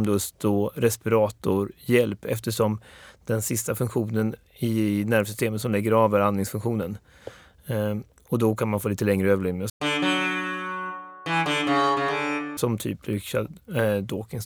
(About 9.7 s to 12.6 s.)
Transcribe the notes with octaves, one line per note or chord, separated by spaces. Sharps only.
D3
F#3
E3
D3
C#3
C#3
D3